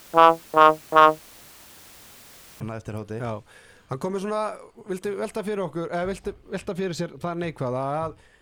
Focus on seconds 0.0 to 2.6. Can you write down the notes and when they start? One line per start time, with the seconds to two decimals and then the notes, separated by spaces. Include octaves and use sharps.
0.16 E3
0.55 D#3
0.94 D#3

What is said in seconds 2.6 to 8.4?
núna eftir hátti Já, hann kom með svona Vildi velta fyrir okkur Eða vildi velta fyrir sér það neikvæða Að